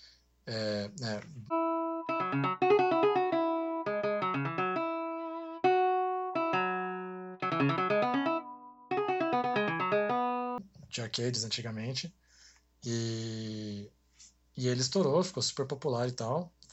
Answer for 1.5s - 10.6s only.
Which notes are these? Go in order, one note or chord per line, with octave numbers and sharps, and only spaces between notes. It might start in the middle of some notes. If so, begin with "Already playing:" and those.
Already playing: E4
E4
F#3
C#3
F#3
F#4
G#4
F#4
E4
G#4
F#4
E4
G#3
G#3
F#3
C#3
E3
F#3
E4
F#4
E4
F#3
F#3
E3
C#3
E3
F#3
G#3
B3
C#4
E4
F#4
G#4
F#4
E4
B3
B3
G#3
E3
F#3
G#3
B3